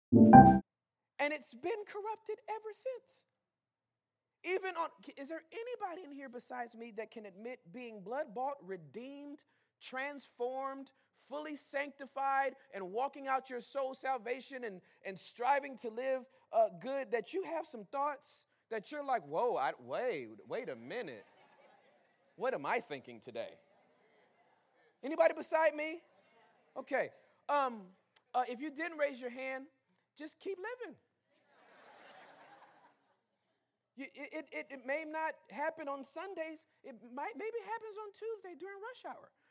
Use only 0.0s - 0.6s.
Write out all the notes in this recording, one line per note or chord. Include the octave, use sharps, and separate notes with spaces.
A#2 A3 D4
C2 G5